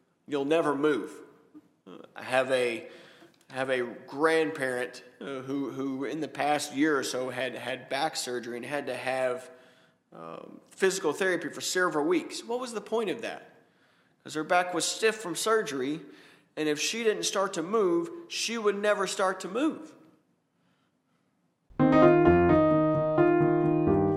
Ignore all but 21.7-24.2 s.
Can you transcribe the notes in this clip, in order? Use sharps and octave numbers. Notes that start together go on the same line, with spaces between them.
D#3 C4
D#4
D#3 F4
F2 F4
D#3 D#4
D#3
D#3
D#3 F4
D#3
D#3
G2 G4